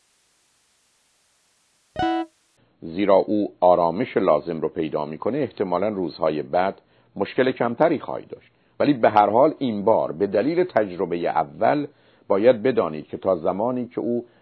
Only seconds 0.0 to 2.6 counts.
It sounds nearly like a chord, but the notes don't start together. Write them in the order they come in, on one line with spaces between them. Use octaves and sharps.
D#5 F#5 E4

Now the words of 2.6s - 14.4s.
زیرا او آرامش لازم رو پیدا می‌کنه احتمالا روزهای بعد مشکل کمتری خواهید داشت. ولی به هر حال این بار به دلیل تجربه اول باید بدانید که تا زمانی که او